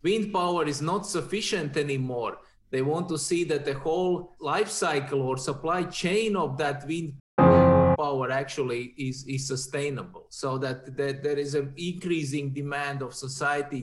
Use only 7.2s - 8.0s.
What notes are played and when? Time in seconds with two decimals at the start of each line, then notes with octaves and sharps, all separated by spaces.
7.38 F#1 E2 C#3 F3 C4